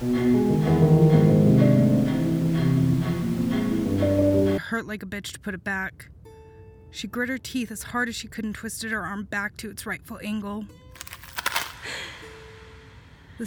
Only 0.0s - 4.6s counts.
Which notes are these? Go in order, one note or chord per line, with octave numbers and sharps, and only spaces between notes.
B2
B2
G#3
D#3
E2
D#3
F3
G#2
G#2
C3
D4
A3
C4
E3
E4
E3
C3
F2
F3
F3
A#2
C4
G#3
E4
G2
D4
D4
G3